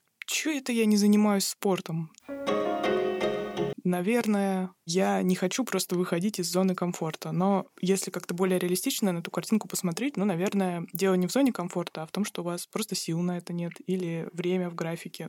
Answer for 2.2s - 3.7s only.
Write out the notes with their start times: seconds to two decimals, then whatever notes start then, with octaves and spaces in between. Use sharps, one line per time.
2.28 C#4
2.47 G#3 C4 D#4 F#4 C#5
2.65 F4
2.84 G#3 C4 F4 F#4 C5 D#5
3.21 G#3 C4 F4 C5 D#5
3.57 C#3 F3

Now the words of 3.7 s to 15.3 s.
Наверное, я не хочу просто выходить из зоны комфорта. Но если как-то более реалистично на эту картинку посмотреть, ну, наверное, дело не в зоне комфорта, а в том, что у вас просто сил на это нет или время в графике.